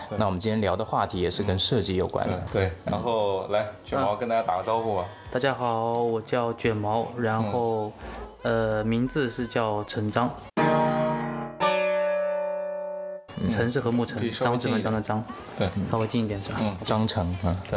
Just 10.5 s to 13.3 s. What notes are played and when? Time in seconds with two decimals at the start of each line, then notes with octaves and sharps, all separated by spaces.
10.57 A#1 A#2 D3 D#3
11.60 F#3 D5 A5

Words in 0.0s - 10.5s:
那我们今天聊的话题也是跟设计有关的。对，然后来卷毛跟大家打个招呼吧。大家好，我叫卷毛，然后、呃名字是叫陈章，